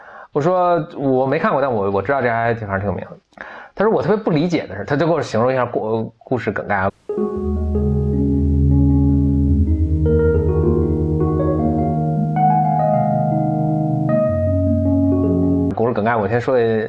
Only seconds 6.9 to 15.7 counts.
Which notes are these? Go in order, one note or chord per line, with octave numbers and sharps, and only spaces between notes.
G#4
G#3 F#4
D#2
G#3
C#3 G#4
G#3
C#4
D#2
C#3
C#4
C#4
G#3
D#2
F2
D#4
D#3
A#3 A#4
A#4
F2
G#4
D#3 F#4
A#3 F4
D#4
D#3
D#4 F#4
D#4 C#5
A#3 F5
D#3 F5
D#3
G#3
D#3 F#5
G#5
D#3
F5
G#3 D#5
C3 F5
D#3
D#4
D#3
D#4
C3
A#3 D#5
F#2
C#4
A#3
C#4
C#4
F#4
F3 G#4
C#4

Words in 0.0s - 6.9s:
我说我没看过，但我我知道这还挺挺有名。他说我特别不理解的是，他就给我形容一下故故事梗概啊。